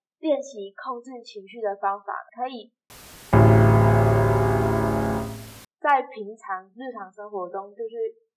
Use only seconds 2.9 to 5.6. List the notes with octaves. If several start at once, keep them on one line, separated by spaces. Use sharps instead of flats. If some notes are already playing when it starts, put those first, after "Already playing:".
D1 A1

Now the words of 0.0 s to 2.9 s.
练习控制情绪的方法，可以